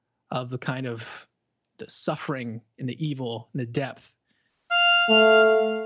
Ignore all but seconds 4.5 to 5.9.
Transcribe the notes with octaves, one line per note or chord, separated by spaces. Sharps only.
F5 F6
A3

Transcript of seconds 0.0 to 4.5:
of the kind of the suffering and the evil and the depth